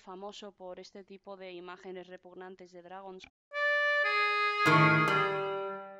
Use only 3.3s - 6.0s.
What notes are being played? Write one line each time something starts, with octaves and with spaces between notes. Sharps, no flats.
D5
G#4
A2 D#3
G3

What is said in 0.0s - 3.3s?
famoso por este tipo de imágenes repugnantes de Dragon's